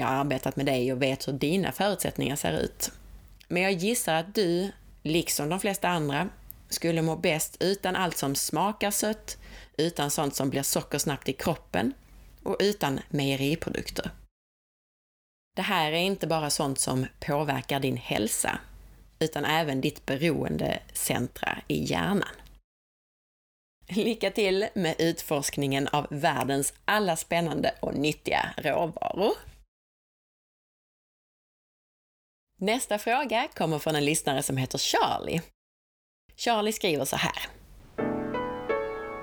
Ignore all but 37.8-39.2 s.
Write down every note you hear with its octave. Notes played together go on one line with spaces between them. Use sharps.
E2 B2 A3 D4 A4
B4
A4 C#5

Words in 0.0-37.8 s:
jag arbetat med dig och vet hur dina förutsättningar ser ut. Men jag gissar att du, liksom de flesta andra, skulle må bäst utan allt som smakar sött, utan sånt som blir sockersnabbt i kroppen och utan mejeriprodukter. Det här är inte bara sånt som påverkar din hälsa, utan även ditt beroendecentra i hjärnan. Lycka till med utforskningen av världens alla spännande och nyttiga råvaror! Nästa fråga kommer från en lyssnare som heter Charlie. Charlie skriver så här.